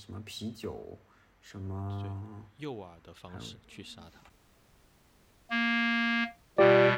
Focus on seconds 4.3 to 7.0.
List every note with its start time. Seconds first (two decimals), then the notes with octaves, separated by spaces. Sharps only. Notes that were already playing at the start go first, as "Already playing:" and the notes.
5.50 A#3
6.58 B2 G3 F4 G4 D5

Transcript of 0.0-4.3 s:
什么啤酒，什么诱饵的方式去杀它。